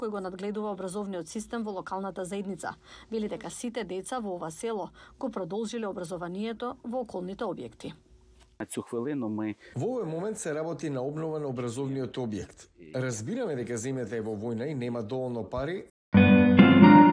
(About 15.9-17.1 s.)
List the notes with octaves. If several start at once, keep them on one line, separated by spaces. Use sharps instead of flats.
G2 B3
F#3 G#3 C4 F4
F#3 D4 F4 A#5